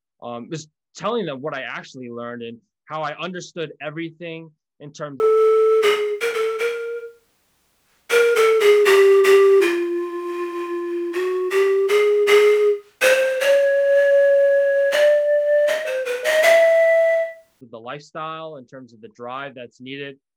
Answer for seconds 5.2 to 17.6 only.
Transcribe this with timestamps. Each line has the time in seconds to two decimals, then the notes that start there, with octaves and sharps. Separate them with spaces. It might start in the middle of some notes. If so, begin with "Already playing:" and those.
Already playing: A4
5.82 G#4
6.22 A#4
6.34 A4
6.59 A#4
8.11 A#4
8.36 A4
8.60 G#4
8.85 G4
9.24 G4
9.62 F4
11.13 F#4
11.50 G4
11.88 G#4
12.27 G#4
13.02 C5
13.41 C#5
14.92 D5
15.68 D#5
15.86 C5
16.05 B4
16.24 D#5
16.43 E5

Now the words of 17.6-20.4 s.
of the lifestyle, in terms of the drive that's needed,